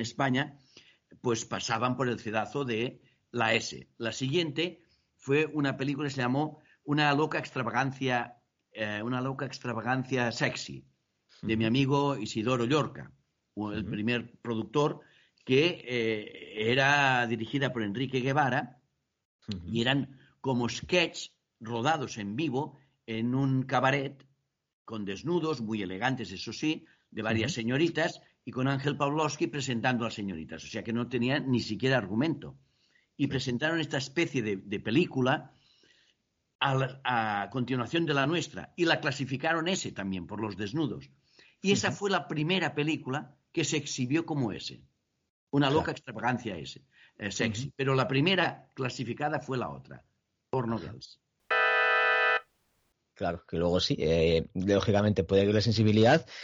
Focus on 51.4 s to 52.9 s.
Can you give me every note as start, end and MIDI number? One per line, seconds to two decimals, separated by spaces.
51.51 52.37 69
51.51 52.37 71
51.51 52.37 75
51.51 52.37 76
51.51 52.37 78
51.51 52.37 79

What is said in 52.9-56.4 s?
Claro, que luego sí, eh, lógicamente puede haber la sensibilidad.